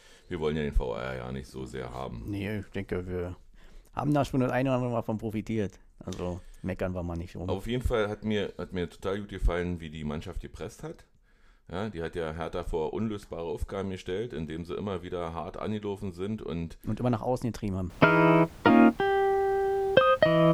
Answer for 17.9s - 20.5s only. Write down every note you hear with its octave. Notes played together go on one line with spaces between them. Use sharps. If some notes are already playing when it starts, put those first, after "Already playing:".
E3 D#4 E4 G#4 F6
A#3 C#4 D#4 F4 A#4
G4
C5 D#6
E3 D#5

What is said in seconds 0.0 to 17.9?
wir wollen ja den VR ja nicht so sehr haben. Nee, ich denke, wir haben da schon das eine oder andere Mal von profitiert. Also meckern wir mal nicht rum. Auf jeden Fall hat mir, hat mir total gut gefallen, wie die Mannschaft gepresst hat. Ja, die hat ja Hertha vor unlösbare Aufgaben gestellt, indem sie immer wieder hart angelaufen sind und, Und immer nach außen getrieben haben.